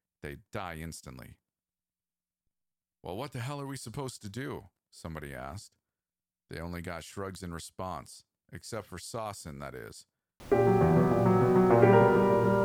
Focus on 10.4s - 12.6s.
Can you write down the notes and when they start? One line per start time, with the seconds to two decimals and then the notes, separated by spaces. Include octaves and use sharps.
10.51 A#2 G4
10.67 F#3
10.81 E2
10.96 B2 F#3
11.11 A#2
11.26 F#3
11.41 B2
11.55 F#3
11.70 A#2 A#4
11.82 G3 G4
11.93 A#4
12.00 B2
12.15 G3
12.30 A#2
12.44 G3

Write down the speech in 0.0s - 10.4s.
they'd die instantly. Well, what the hell are we supposed to do? Somebody asked. They only got shrugs in response, except for Sawson, that is.